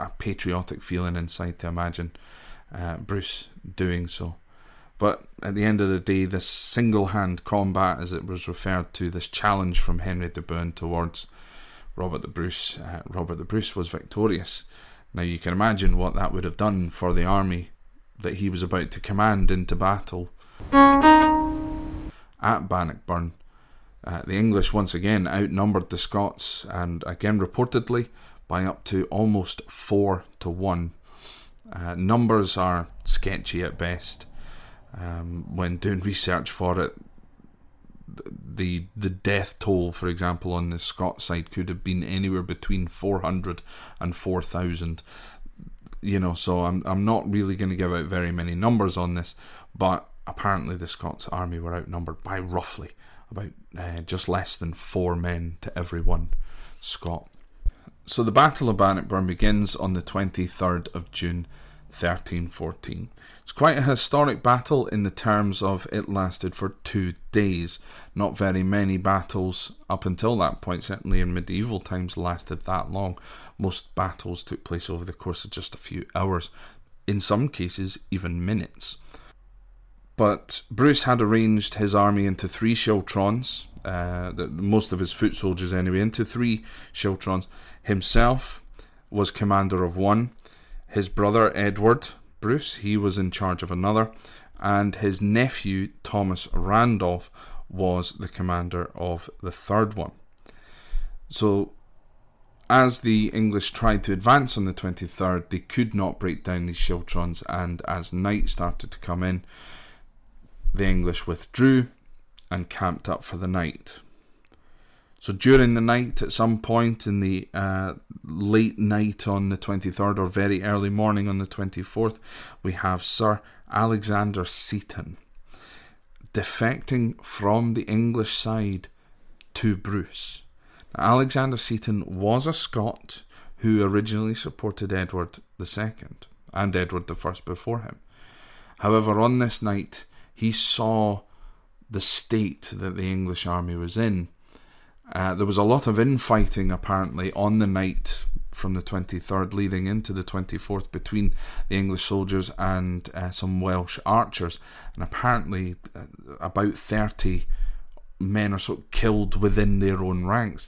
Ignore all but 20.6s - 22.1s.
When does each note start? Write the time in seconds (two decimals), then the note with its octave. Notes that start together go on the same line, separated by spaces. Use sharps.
20.73 C#4
21.02 D#4